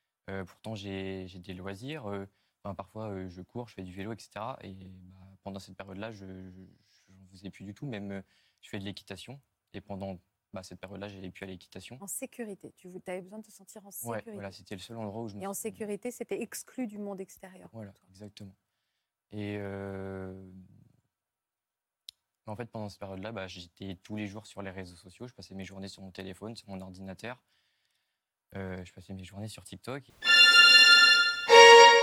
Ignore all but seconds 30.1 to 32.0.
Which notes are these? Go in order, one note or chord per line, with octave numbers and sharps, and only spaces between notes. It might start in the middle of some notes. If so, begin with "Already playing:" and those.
F6 A6
A#4 C#5 A#5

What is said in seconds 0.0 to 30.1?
Euh, pourtant, j'ai des loisirs. Enfin, parfois, je cours, je fais du vélo, etc. Et bah, pendant cette période-là, je n'en faisais plus du tout. Même, je fais de l'équitation. Et pendant bah, cette période-là, j'allais plus à l'équitation. En sécurité. Tu avais besoin de te sentir en Ouais, sécurité. voilà, c'était le seul endroit où je me Et en sécurité, c'était exclu du monde extérieur. Voilà, exactement. Et euh, en fait, pendant cette période-là, bah, j'étais tous les jours sur les réseaux sociaux. Je passais mes journées sur mon téléphone, sur mon ordinateur. Euh, je passais mes journées sur TikTok.